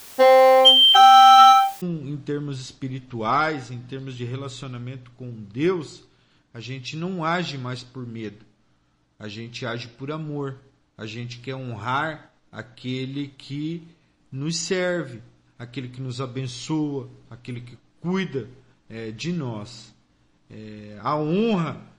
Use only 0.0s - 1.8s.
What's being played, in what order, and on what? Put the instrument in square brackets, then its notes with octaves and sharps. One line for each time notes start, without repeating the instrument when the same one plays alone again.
[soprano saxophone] C4
[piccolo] G7
[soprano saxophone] G5 [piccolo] E6